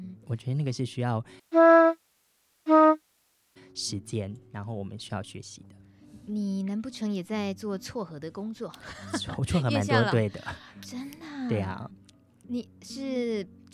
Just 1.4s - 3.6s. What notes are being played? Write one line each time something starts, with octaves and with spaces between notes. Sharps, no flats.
E4
D#4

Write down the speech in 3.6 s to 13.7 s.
时间，然后我们需要学习的。你难不成也在做撮合的工作？我撮合蛮多 对的，真的啊？对啊。你是